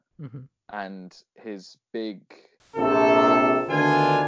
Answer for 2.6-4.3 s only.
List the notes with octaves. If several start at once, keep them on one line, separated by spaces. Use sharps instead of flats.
A#1 C3 A4
D2 D#3 B3 D4 F4 G#5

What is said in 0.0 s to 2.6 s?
hmm And his big